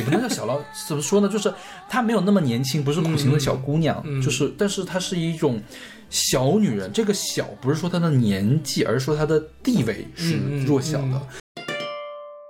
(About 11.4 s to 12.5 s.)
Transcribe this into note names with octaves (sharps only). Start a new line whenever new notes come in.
F5
D5
C6